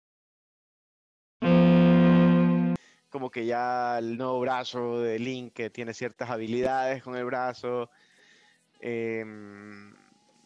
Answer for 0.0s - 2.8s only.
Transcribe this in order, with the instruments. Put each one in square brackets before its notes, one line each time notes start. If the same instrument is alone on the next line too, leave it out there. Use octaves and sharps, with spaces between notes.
[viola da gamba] F3 B3